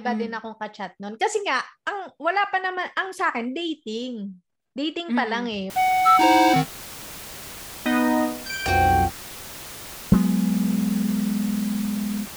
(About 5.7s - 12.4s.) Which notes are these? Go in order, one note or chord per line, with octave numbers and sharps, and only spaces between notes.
F#5
E6
D#4 E4 C5 A#5
D#3 C4
B3 D#4 D#5
G6 D7
B1 F2 F#4 G5
F#3 G#3 B3